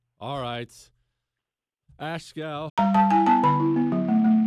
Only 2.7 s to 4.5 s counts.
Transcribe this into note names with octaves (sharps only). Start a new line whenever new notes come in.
G3 A#5
G3 A5
E4 G#5
B3 A5
D3 B5
E4
B3
F#3
A3
A3